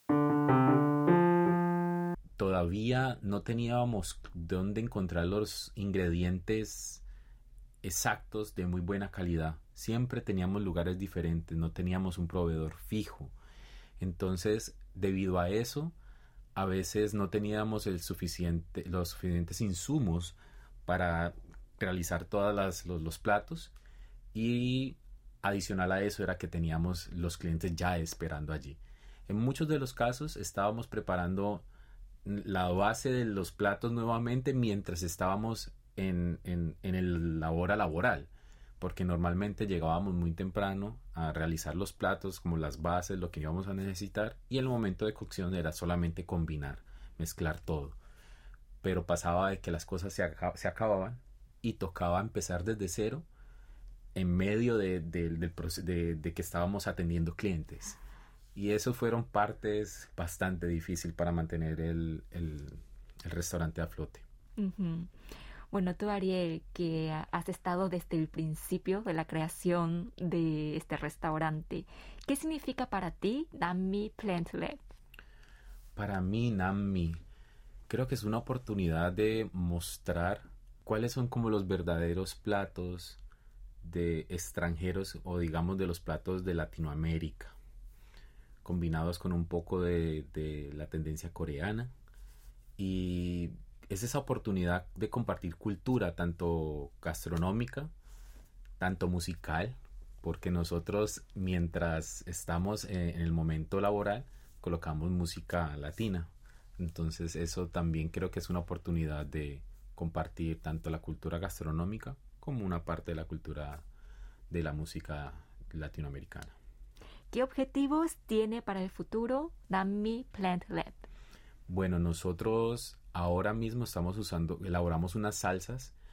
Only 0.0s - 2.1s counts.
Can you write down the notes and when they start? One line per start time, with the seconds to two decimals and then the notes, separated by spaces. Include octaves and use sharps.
0.09 D3
0.29 D3
0.48 C3
0.67 D3
1.07 F3
1.46 F3